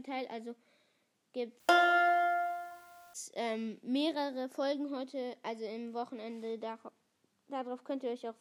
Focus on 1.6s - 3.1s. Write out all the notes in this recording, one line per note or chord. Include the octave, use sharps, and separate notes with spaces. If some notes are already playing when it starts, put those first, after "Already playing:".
F4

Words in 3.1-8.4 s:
es ähm, mehrere Folgen heute, also im Wochenende. Dar darauf könnt ihr euch auch